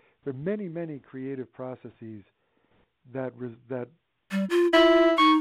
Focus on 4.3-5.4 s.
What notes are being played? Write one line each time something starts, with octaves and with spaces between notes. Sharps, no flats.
G3
F4
E4 F4
D#4 C#6